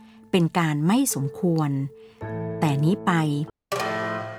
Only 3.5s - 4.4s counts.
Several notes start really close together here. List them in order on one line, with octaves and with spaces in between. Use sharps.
G3 F3 A2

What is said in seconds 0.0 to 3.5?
เป็นการไม่สมควรแต่นี้ไป